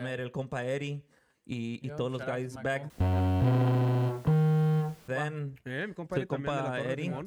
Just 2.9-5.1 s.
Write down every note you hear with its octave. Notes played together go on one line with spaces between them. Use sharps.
F#2
B2 C4
D#3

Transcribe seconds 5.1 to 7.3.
then. Yeah, mi compa compa Simón.